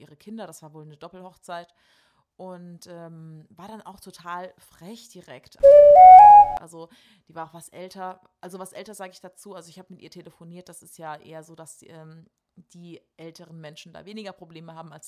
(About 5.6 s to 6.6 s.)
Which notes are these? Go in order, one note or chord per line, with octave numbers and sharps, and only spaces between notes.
C#5
D5
F#5
G#5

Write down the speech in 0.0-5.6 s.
ihre Kinder, das war wohl eine Doppelhochzeit und ähm, war dann auch total frech direkt.